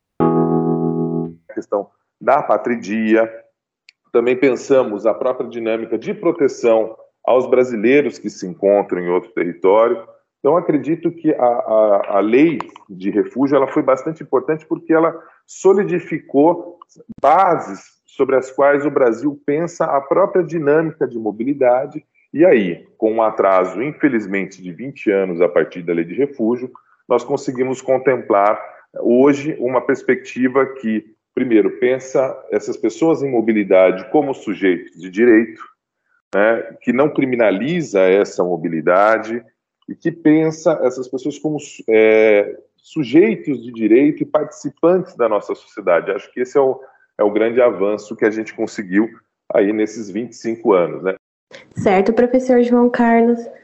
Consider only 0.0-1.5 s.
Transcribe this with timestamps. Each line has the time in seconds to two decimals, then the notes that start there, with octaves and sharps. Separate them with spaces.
0.20 E3 B3 E4 F#4 G#4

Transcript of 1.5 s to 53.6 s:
questão da patridia. Também pensamos a própria dinâmica de proteção aos brasileiros que se encontram em outro território. Então, acredito que a, a, a lei de refúgio ela foi bastante importante porque ela solidificou bases sobre as quais o Brasil pensa a própria dinâmica de mobilidade. E aí, com um atraso, infelizmente, de 20 anos a partir da lei de refúgio, nós conseguimos contemplar hoje uma perspectiva que, primeiro, pensa essas pessoas em mobilidade como sujeitos de direito, né, que não criminaliza essa mobilidade, e que pensa essas pessoas como é, sujeitos de direito e participantes da nossa sociedade. Acho que esse é o, é o grande avanço que a gente conseguiu aí nesses 25 anos, né? Certo, professor João Carlos.